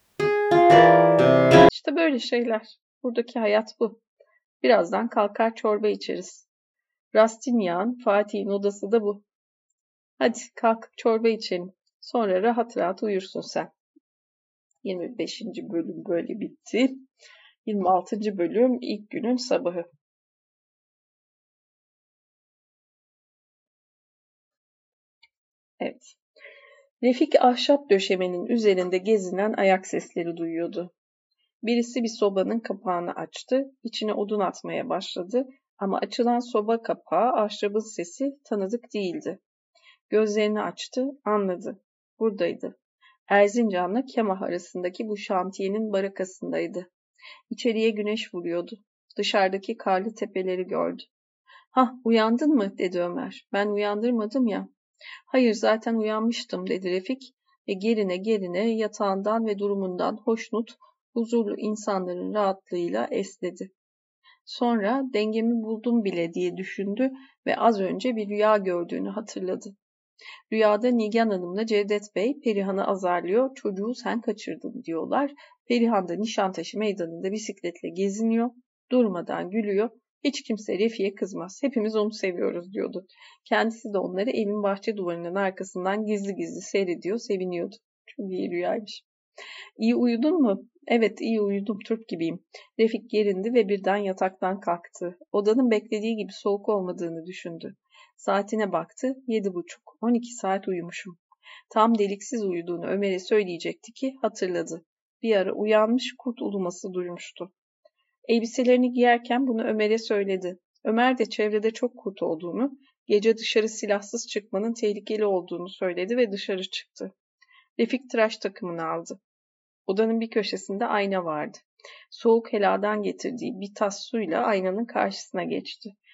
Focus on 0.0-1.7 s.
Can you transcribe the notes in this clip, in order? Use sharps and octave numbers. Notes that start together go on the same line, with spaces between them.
G#4
F4
E3 A#4 D5
C3
C#3 F3 E4 G#5